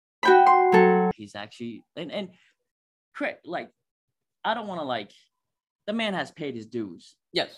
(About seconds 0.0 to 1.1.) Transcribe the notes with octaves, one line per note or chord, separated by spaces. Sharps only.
F#4 G5 B5
C6
F#3 A4